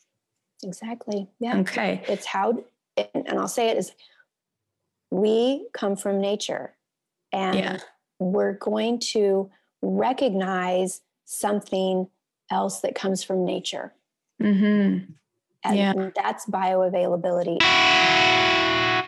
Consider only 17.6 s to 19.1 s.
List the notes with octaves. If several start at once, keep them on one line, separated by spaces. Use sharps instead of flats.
E4 F#4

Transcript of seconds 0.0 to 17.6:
Exactly. Yeah. Okay. It's how, and I'll say it is we come from nature and yeah. we're going to recognize something else that comes from nature. Mm-hmm. And yeah. that's bioavailability.